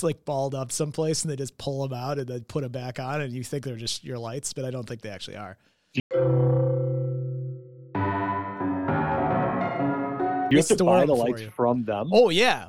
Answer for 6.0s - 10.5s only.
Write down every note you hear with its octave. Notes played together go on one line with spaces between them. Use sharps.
C3 E4 F#4 B4 C5
G2
B5
F#2
D#2
D2
B1
F5
C#3
F#4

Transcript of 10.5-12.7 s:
you they have to buy the lights from them? Oh yeah,